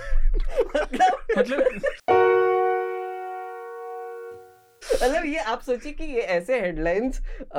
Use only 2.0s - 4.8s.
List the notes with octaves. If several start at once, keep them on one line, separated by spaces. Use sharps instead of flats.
F#4 A#4 F#5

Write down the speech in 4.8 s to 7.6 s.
ये आप सोचिए कि ये ऐसे हेडलाइंस